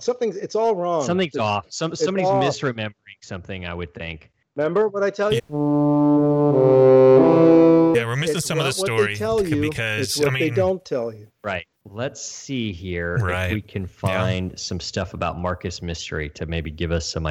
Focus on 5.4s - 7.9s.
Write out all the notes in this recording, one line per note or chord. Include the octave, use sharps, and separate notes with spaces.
D3
D3
C3
E3